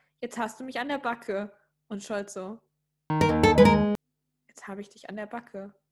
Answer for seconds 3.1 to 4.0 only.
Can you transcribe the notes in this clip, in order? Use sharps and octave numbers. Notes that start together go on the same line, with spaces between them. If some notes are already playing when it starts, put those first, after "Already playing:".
Already playing: D#3
A#4
D#2
A4
G#3 B4
A#4